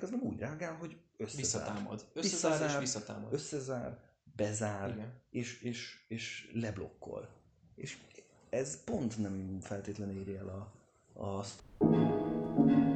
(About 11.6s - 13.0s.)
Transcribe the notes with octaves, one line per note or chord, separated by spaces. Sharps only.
E3 A#3 D#4 G#4
D#3 A#3 C#4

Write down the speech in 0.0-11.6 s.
az nem úgy reagál, hogy összezár. Visszatámad. Összezár, visszazár, és visszatámad. Összezár, bezár, Igen. és, és, és leblokkol. És ez pont nem feltétlenül éri el a, azt